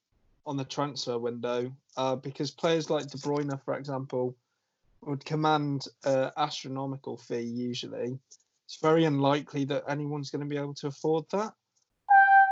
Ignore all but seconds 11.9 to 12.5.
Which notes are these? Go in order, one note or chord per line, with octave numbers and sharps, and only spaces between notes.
G5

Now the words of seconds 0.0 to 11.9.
on the transfer window, uh, because players like De Bruyne, for example, would command an astronomical fee. Usually, it's very unlikely that anyone's going to be able to afford that.